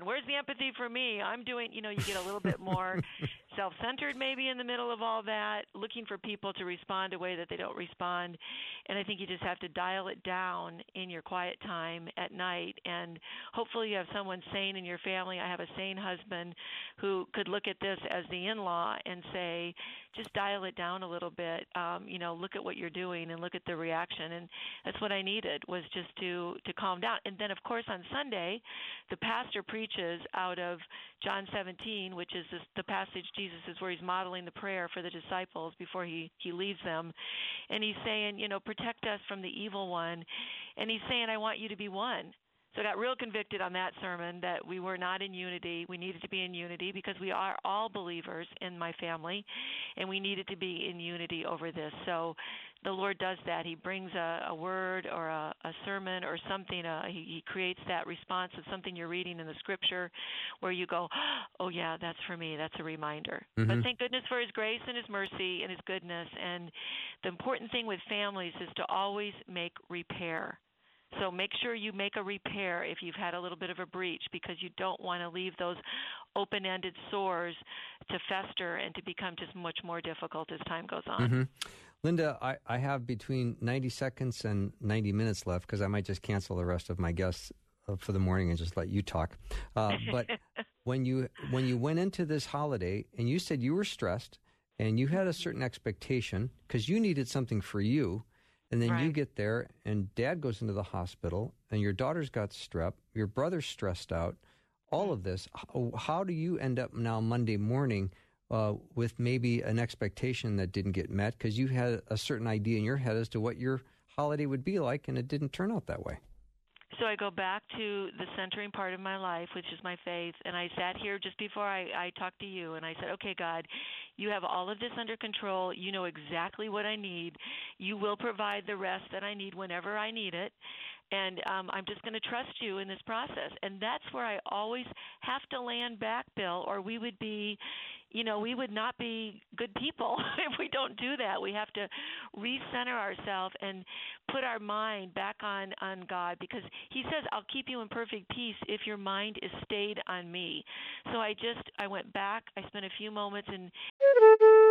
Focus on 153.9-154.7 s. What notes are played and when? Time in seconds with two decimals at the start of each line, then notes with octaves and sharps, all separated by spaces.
154.01 C#5
154.15 B4
154.20 A4
154.40 A4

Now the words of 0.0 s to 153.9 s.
Where's the empathy for me? I'm doing. You know, you get a little bit more self-centered maybe in the middle of all that, looking for people to respond a way that they don't respond. And I think you just have to dial it down in your quiet time at night. And hopefully you have someone sane in your family. I have a sane husband who could look at this as the in-law and say, just dial it down a little bit. Um, you know, look at what you're doing and look at the reaction. And that's what I needed was just to to calm down. And then of course on Sunday, the pastor preaches out of John 17, which is this, the passage Jesus is where he's modeling the prayer for the disciples before he he leaves them, and he's saying, you know, protect us from the evil one, and he's saying, I want you to be one. So I got real convicted on that sermon that we were not in unity. We needed to be in unity because we are all believers in my family, and we needed to be in unity over this. So the Lord does that. He brings a, a word or a, a sermon or something. Uh, he, he creates that response of something you're reading in the Scripture, where you go, "Oh yeah, that's for me. That's a reminder." Mhm. But thank goodness for His grace and His mercy and His goodness. And the important thing with families is to always make repair. So make sure you make a repair if you've had a little bit of a breach because you don't want to leave those open ended sores to fester and to become just much more difficult as time goes on. Mhm. Linda, I, I have between 90 seconds and 90 minutes left because I might just cancel the rest of my guests uh, for the morning and just let you talk. Uh, but when you when you went into this holiday and you said you were stressed and you had a certain expectation because you needed something for you, and then you get there and dad goes into the hospital and your daughter's got strep, your brother's stressed out, all of this. How, how do you end up now Monday morning? uh, with maybe an expectation that didn't get met because you had a certain idea in your head as to what your holiday would be like, and it didn't turn out that way. So I go back to the centering part of my life, which is my faith, and I sat here just before I, I talked to you, and I said, "Okay, God, you have all of this under control. You know exactly what I need. You will provide the rest that I need whenever I need it, and um, I'm just going to trust you in this process." And that's where I always have to land back, Bill, or we would be, you know, we would not be good people if we don't do that. We have to recenter ourselves and put our mind back on on God because He says, "I'll keep you in perfect peace if your mind is stayed on Me." So I just I went back. I spent a few moments in